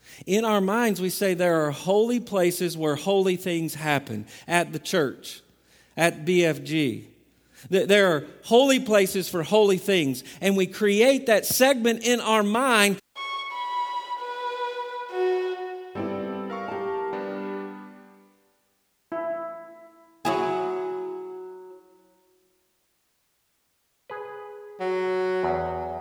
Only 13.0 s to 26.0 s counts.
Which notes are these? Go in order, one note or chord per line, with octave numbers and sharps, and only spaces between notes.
C#6
B5
B4
F#4
G3 B3 C4 E4 A4 D5
A#4 F5 C#6
G4 A5
G3 B3 D4
E4
F#3 E4 G#4
G#4 B4
F#3
E2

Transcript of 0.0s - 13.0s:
In our minds, we say there are holy places where holy things happen at the church, at BFG, there are holy places for holy things, and we create that segment in our mind